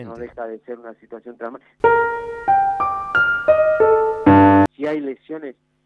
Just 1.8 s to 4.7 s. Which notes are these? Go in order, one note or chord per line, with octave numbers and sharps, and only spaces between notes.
A#4
G5
D6
F6
D#5
A4
G2